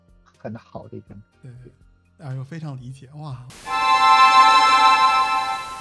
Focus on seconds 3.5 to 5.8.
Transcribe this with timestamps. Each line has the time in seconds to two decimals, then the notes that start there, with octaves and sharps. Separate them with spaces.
3.68 G5 A5 C6 E6